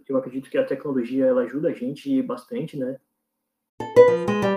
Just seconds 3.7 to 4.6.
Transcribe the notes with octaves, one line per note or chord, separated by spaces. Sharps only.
A4
B4
F3
G#3
G3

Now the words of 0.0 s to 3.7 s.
Eu acredito que a tecnologia ela ajuda a gente bastante, né?